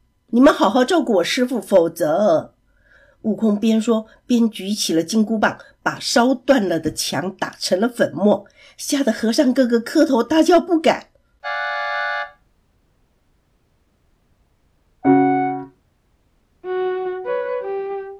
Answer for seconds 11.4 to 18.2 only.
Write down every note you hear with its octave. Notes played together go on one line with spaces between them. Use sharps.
D5 F5 F#5 G#5 F#6
C#3 F#4 F#5
F#4
B4 C#5
G4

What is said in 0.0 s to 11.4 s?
你们好好照顾我师傅，否则……”悟空边说边举起了金箍棒，把烧断了的墙打成了粉末，吓得和尚个个磕头大叫不敢。